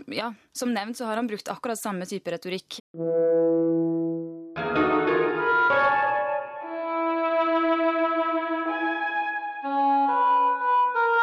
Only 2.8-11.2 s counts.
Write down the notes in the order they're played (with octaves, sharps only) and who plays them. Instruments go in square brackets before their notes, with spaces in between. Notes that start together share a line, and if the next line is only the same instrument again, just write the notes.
[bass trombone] E3
[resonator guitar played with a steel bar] E2 A#3 G#4
D#4 F#4 A4 D#5
F4 G#4 A#4
[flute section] B5 F6
[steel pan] C#5 [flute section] D5 G#5 A5
[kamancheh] E4
G#5
[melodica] C#4
B4
B4
A#4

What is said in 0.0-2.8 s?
Ja, som nevnt så har han brukt akkurat samme type retorikk.